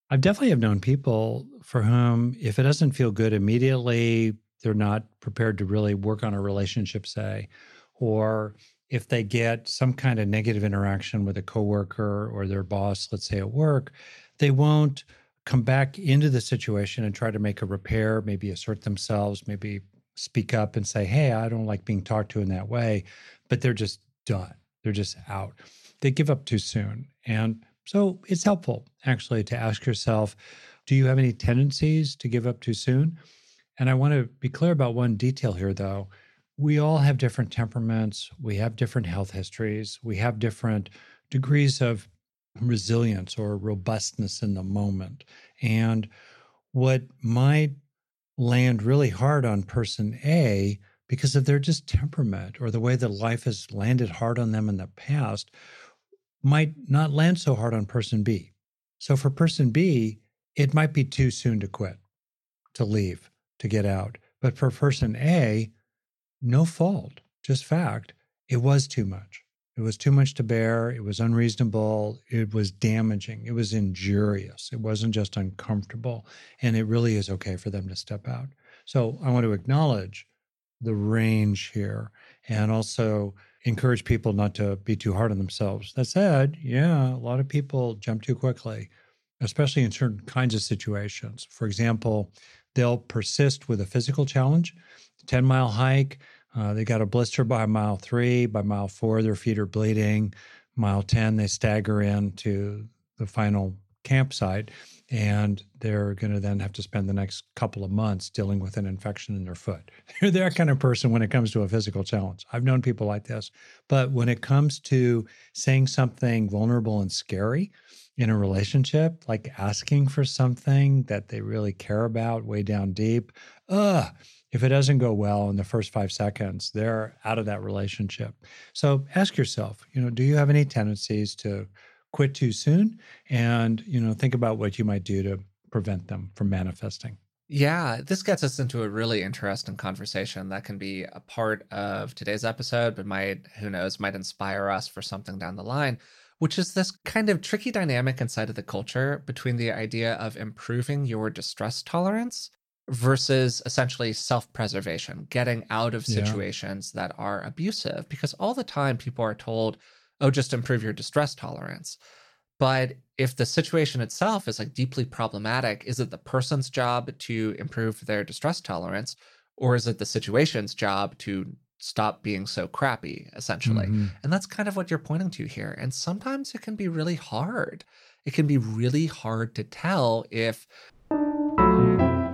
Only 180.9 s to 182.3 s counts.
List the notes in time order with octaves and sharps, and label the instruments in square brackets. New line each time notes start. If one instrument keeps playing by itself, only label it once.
[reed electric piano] D4 D#4 [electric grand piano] A5
[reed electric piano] C2 B5 E6 [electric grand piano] F3 F#3 A3
[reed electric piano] B2
[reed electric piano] F2 C4 [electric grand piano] E4 E5 G5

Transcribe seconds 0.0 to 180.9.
I definitely have known people for whom, if it doesn't feel good immediately, they're not prepared to really work on a relationship, say, or if they get some kind of negative interaction with a coworker or their boss, let's say at work, they won't come back into the situation and try to make a repair, maybe assert themselves, maybe speak up and say, Hey, I don't like being talked to in that way. But they're just done. They're just out. They give up too soon. And so it's helpful actually to ask yourself do you have any tendencies to give up too soon? And I want to be clear about one detail here, though. We all have different temperaments, we have different health histories, we have different degrees of resilience or robustness in the moment. And what might land really hard on person A because of their just temperament or the way that life has landed hard on them in the past might not land so hard on person B. So for person B, it might be too soon to quit, to leave, to get out. But for person A, no fault, just fact, it was too much. It was too much to bear. It was unreasonable. It was damaging. It was injurious. It wasn't just uncomfortable. And it really is okay for them to step out. So I want to acknowledge the range here and also encourage people not to be too hard on themselves. That said, yeah, a lot of people jump too quickly, especially in certain kinds of situations. For example, they'll persist with a physical challenge, 10 mile hike. Uh, they got a blister by mile three. By mile four, their feet are bleeding. Mile 10, they stagger into the final campsite and they're going to then have to spend the next couple of months dealing with an infection in their foot. They're that kind of person when it comes to a physical challenge. I've known people like this. But when it comes to saying something vulnerable and scary in a relationship, like asking for something that they really care about way down deep, ugh, if it doesn't go well in the first five seconds, they're out of that relationship. So ask yourself, you know, do you have any tendencies to quit too soon and you know think about what you might do to prevent them from manifesting yeah this gets us into a really interesting conversation that can be a part of today's episode but might who knows might inspire us for something down the line which is this kind of tricky dynamic inside of the culture between the idea of improving your distress tolerance versus essentially self preservation, getting out of Yeah. situations that are abusive. Because all the time people are told, oh, just improve your distress tolerance. But if the situation itself is like deeply problematic, is it the person's job to improve their distress tolerance? Or is it the situation's job to stop being so crappy, essentially? Mhm. And that's kind of what you're pointing to here. And sometimes it can be really hard. It can be really hard to tell if